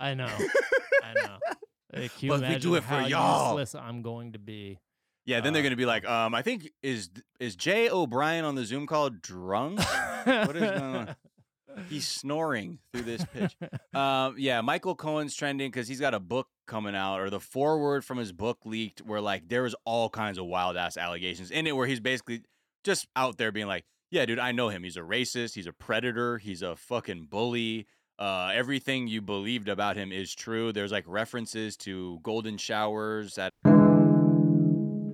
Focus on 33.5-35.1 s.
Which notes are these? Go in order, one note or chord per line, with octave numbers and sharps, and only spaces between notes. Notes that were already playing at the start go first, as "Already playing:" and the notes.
D3 E3 G#3